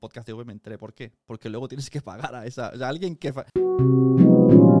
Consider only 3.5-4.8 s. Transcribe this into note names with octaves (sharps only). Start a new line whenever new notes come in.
F#4
C3
F3 F#3 G#3 B3 D#4
A#2 E3 G3 C#4 F4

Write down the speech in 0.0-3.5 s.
podcast de EOB me enteré por qué. Porque luego tienes que pagar a esa. O sea, alguien que,